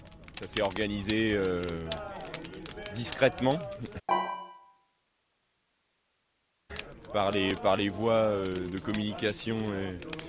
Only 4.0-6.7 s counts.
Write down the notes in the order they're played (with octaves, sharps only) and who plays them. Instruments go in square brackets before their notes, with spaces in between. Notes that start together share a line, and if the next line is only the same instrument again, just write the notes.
[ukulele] G5 B5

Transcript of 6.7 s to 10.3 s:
par les, par les voies euh, de communication euh,